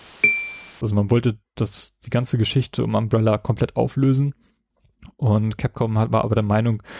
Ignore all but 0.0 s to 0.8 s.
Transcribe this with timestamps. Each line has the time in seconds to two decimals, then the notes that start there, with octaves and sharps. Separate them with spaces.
0.24 D7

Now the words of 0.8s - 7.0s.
Also man wollte das, die ganze Geschichte um Umbrella komplett auflösen. Und Capcom war aber der Meinung,